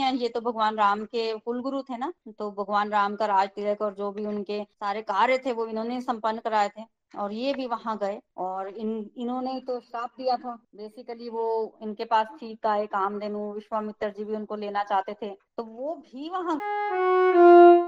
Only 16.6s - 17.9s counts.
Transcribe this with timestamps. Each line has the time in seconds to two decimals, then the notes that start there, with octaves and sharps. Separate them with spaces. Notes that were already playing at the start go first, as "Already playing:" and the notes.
Already playing: G#4
16.90 F#4
17.32 F4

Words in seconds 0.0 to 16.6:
हैं, ये तो भगवान राम के कुल गुरु थे ना? तो भगवान राम का राज तिलक और जो भी उनके सारे कार्य थे, वो इन्होंने संपन्न कराए थे। और ये भी वहाँ गए और इन, इन्होंने तो श्राप दिया था। बेसिकली वो इनके पास थी का कामधेनु, विश्वामित्र जी भी उनको लेना चाहते थे। तो वो भी वहाँ